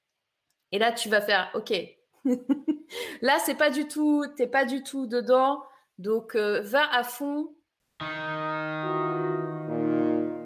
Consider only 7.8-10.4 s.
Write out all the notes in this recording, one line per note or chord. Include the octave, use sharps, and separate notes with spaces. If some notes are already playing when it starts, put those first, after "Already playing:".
D#3
E3 F4 F#4
A#2 D#4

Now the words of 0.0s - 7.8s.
Et là, tu vas faire, OK. là, c'est pas du tout, t'es pas du tout dedans. Donc, euh, va à fond